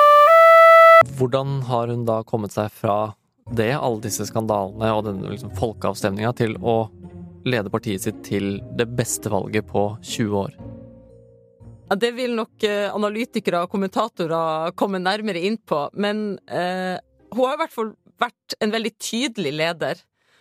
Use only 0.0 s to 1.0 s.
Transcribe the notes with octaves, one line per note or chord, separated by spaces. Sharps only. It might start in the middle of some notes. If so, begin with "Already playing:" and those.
Already playing: D5
E5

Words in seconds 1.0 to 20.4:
hvordan har hun da kommet seg fra det, alle disse skandalene og den liksom, folkeavstemninga, til å lede partiet sitt til det beste valget på 20 år? Ja, det vil nok eh, analytikere og kommentatorer komme nærmere inn på, men eh, hun har i hvert fall vært en veldig tydelig leder.